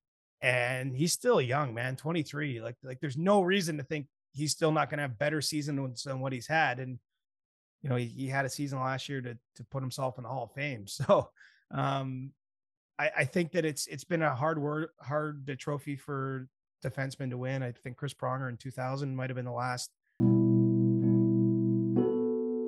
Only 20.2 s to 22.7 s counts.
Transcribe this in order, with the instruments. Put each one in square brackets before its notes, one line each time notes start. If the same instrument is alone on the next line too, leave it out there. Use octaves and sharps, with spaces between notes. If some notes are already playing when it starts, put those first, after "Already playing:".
Already playing: [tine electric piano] B2 G3 B3 E4
B2 G3 B3 E4
B3 F#4 A4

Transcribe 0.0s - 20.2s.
and he's still young, man, 23. Like, like there's no reason to think he's still not going to have better season than what he's had. And you know, he, he, had a season last year to to put himself in the Hall of Fame. So, um, I, I think that it's it's been a hard word, Hart trophy for defensemen to win. I think Chris Pronger in 2000 might have been the last